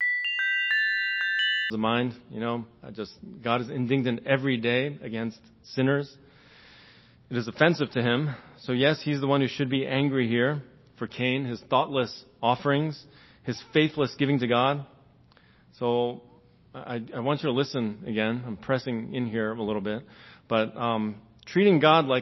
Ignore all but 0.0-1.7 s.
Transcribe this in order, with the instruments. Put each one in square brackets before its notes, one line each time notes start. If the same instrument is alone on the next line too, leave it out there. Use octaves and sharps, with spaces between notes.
[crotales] B6
F7
G6
A6
G6
F#7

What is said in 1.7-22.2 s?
to mind. You know, I just God is indignant every day against sinners. It is offensive to him. So yes, he's the one who should be angry here for Cain, his thoughtless offerings, his faithless giving to God. So I, I want you to listen again. I'm pressing in here a little bit, but um, treating God like